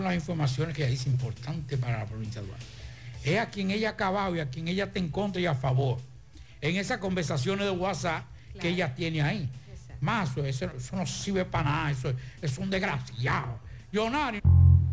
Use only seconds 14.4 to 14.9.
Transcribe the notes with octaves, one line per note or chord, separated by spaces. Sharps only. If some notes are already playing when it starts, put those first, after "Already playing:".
F1